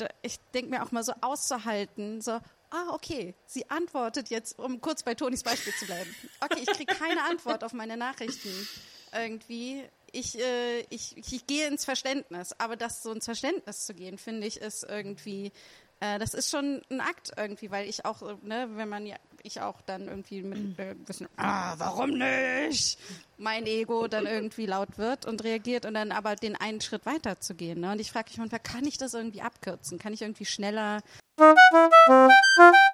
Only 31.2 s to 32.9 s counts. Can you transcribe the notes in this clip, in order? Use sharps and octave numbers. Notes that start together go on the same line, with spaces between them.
D#4
F#5
E4
E5
C4
G5
G6
F4
G5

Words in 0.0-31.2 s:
ich denke mir auch mal so auszuhalten, so, ah, okay, sie antwortet jetzt, um kurz bei Tonis Beispiel zu bleiben. Okay, ich kriege keine Antwort auf meine Nachrichten irgendwie. ich, äh, ich, ich gehe ins Verständnis, aber das so ins Verständnis zu gehen, finde ich, ist irgendwie äh, das ist schon ein Akt irgendwie, weil ich auch, ne, wenn man ja, ich auch dann irgendwie mit äh, bisschen, ah, warum nicht? Mein Ego dann irgendwie laut wird und reagiert und dann aber den einen Schritt weiter zu gehen. Ne? Und ich frage mich manchmal, kann ich das irgendwie abkürzen? Kann ich irgendwie schneller